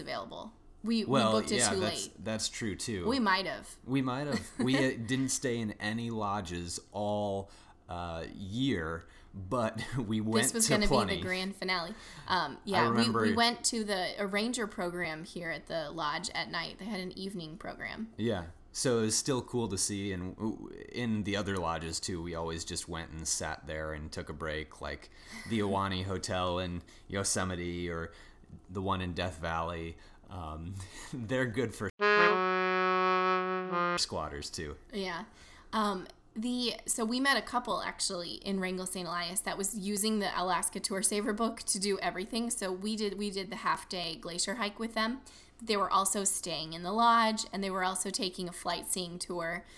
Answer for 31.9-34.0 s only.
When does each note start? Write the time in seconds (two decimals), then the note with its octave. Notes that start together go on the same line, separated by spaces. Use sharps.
32.01 G#3
32.18 F3
32.29 F#3
33.68 F3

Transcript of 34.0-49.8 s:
squatters too. Yeah. Um, the so we met a couple actually in Wrangell St. Elias that was using the Alaska Tour Saver book to do everything. So we did we did the half day glacier hike with them. They were also staying in the lodge and they were also taking a flight seeing tour